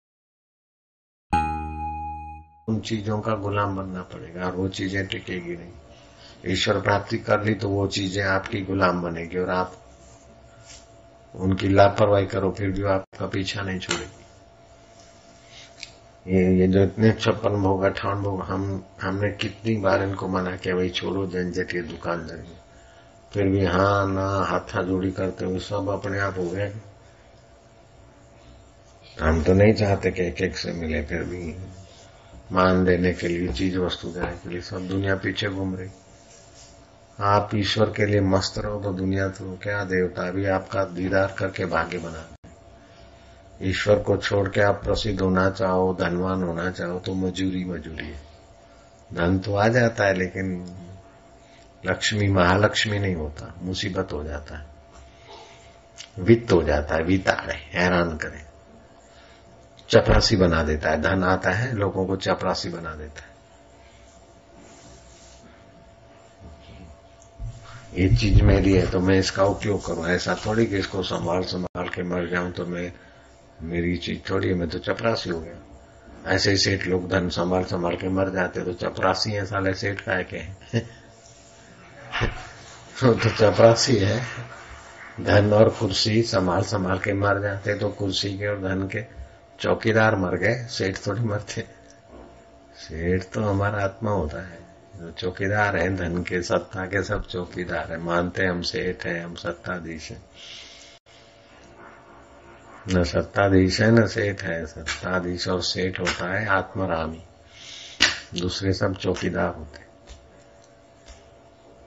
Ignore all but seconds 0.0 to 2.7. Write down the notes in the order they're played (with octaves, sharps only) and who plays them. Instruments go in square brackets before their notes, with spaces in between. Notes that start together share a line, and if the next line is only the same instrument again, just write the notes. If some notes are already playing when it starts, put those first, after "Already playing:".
[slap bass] D#2 [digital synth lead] G#5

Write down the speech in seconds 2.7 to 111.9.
उन चीज़ों का गुलाम बनना पड़ेगा और वो चीज़ें टिकेगी नहीं। ईश्वर प्राप्ति कर ली तो वो चीज़ें आपकी गुलाम बनेगी और आप उनकी लापरवाही करो, फिर भी आपका पीछा नहीं छोड़ेगी। ये ये जो इतने छप्पन भोग, अठावन भोग, हम, हमने कितनी बार इनको मना किया, भाई छोड़ो झंझट ये दुकान जाएँगे। फिर भी हाँ ना, हाथा जोड़ी करते हुए सब अपने आप हो गए। हम तो नहीं चाहते कि एक एक से मिले, फिर भी मान देने के लिए चीज़ वस्तु देने के लिए सब दुनिया पीछे घूम रही। आप ईश्वर के लिए मस्त रहो तो दुनिया तो क्या देवता भी आपका दीदार करके भाग्य बना। ईश्वर को छोड़ के आप प्रसिद्ध होना चाहो, धनवान होना चाहो तो मजूरी मजूरी है। धन तो आ जाता है, लेकिन लक्ष्मी, महालक्ष्मी नहीं होता। मुसीबत हो जाता है। वित्त हो जाता है, विताड़े, हैरान करे। चपरासी बना देता है। धन आता है, लोगों को चपरासी बना देता है। ये चीज़ मेरी है तो मैं इसका उपयोग करूँ। ऐसा थोड़ी कि इसको संभाल संभाल के मर जाऊँ तो मैं, मेरी चीज़ थोड़ी है, मैं तो चपरासी हो गया। ऐसे ही सेठ लोग धन संभाल संभाल के मर जाते तो चपरासी है, साले सेठ का के वो तो चपरासी है। धन और कुर्सी संभाल संभाल के मर जाते तो कुर्सी के और धन के चौकीदार मर गए, सेठ थोड़ी मरते सेठ तो हमारा आत्मा होता है। चौकीदार है धन के, सत्ता के सब चौकीदार है। मानते हम सेठ है, हम सत्ताधीश है। न सत्ताधीश है, न सेठ है। सत्ताधीश और सेठ होता है आत्मरामी दूसरे सब चौकीदार होते